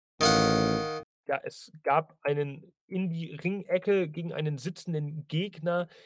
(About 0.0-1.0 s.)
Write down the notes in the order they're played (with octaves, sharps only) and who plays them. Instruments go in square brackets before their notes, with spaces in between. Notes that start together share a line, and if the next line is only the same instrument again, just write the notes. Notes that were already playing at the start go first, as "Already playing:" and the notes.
[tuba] A1 [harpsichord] D#3 F5 F#5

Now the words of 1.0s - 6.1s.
ja, es gab einen in die Ringecke gegen einen sitzenden Gegner